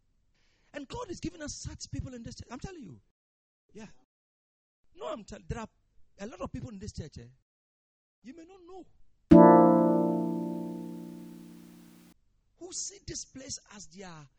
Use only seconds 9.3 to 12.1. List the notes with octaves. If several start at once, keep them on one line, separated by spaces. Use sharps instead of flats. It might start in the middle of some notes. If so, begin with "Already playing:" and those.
F3 A#3 D4 E4